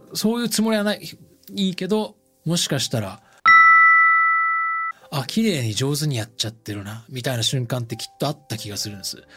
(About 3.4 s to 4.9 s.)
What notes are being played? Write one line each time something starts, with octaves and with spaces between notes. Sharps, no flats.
E6 B6